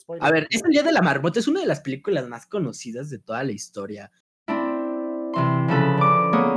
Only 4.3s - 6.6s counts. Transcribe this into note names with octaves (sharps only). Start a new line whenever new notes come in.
C4 D4 E4
C3 E3 C6
C#3 F3 A4 B4
D3 D6
A#3 B3 G#4 C#5 D#6